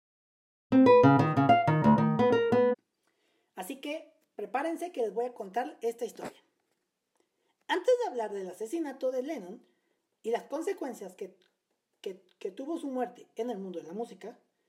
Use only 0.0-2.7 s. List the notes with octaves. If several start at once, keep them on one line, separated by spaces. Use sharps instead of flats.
C4
B4
C#3
D#3
C#3
F5
D#3
D2
D#3
B3
A#4
B3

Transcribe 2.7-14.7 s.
Así que prepárense que les voy a contar esta historia. Antes de hablar del asesinato de Lennon y las consecuencias que, que tuvo su muerte en el mundo de la música,